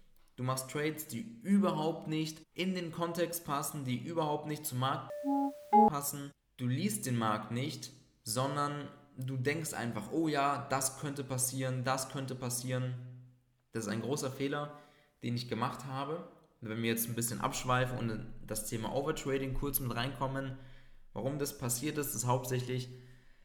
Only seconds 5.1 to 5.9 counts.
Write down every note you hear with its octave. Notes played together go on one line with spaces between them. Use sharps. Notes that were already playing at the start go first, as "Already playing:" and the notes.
Already playing: D5
C#4
A3 G#4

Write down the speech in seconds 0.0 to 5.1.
Du machst Trades, die überhaupt nicht in den Kontext passen, die überhaupt nicht zum Markt